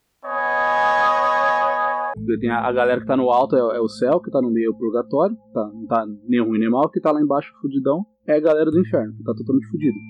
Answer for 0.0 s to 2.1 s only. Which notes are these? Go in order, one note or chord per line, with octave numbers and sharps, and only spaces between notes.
B3 C#5 D#5 G#5